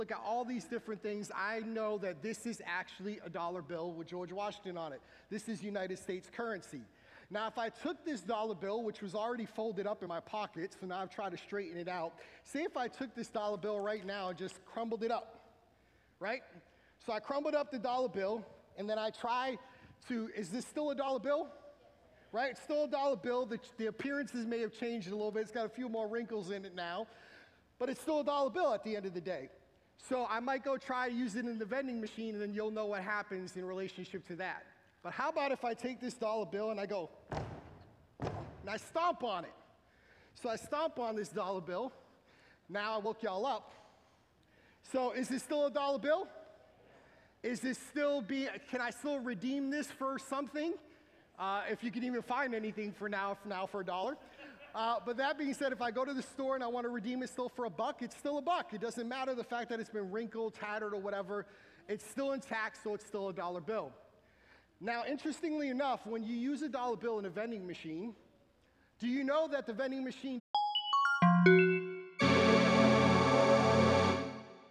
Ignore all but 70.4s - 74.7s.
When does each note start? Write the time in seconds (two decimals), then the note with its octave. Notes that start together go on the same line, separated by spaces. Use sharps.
70.55 G#5
70.75 F#7
70.93 C#6
71.05 F6
71.22 F3
71.46 F#4
71.59 E7
72.19 F#2 C3 A3 C#5 D6 C#7